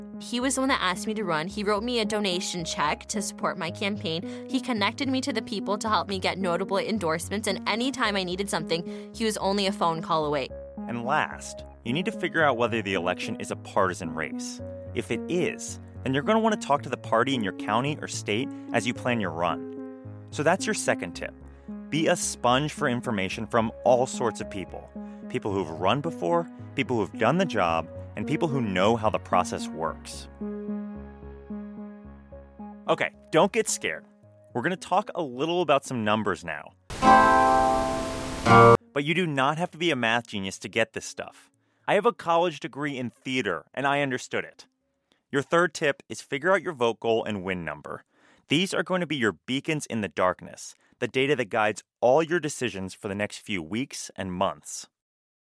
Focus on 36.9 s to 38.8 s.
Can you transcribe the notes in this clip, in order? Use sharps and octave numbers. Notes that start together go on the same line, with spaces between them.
A3 C4 E4 G4
A#2 G3 A#3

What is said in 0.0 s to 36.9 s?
He was the one that asked me to run. He wrote me a donation check to support my campaign. He connected me to the people to help me get notable endorsements, and anytime I needed something, he was only a phone call away. And last, you need to figure out whether the election is a partisan race. If it is, then you're going to want to talk to the party in your county or state as you plan your run. So that's your second tip. Be a sponge for information from all sorts of people people who've run before, people who've done the job, and people who know how the process works. Okay, don't get scared. We're going to talk a little about some numbers now,